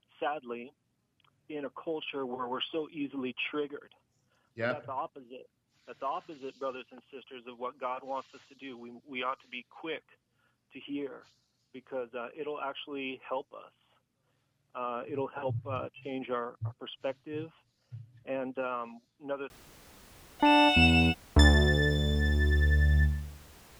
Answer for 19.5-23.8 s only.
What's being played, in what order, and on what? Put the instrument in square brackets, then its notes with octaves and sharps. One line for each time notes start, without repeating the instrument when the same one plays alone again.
[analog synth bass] D4 [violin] F#5 E7
[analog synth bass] E2
[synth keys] D2 A6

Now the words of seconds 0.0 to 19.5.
sadly in a culture where we're so easily triggered. Yeah, that's opposite. That's opposite, brothers and sisters, of what God wants us to do. We we ought to be quick to hear because uh, it'll actually help us. Uh, it'll help uh, change our, our, perspective. And um, another